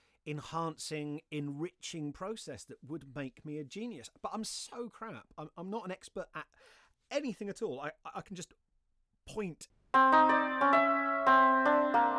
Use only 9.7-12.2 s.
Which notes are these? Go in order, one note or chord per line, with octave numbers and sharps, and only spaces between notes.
C4
D#4
D5
C#4
E5
C4
D4
A#3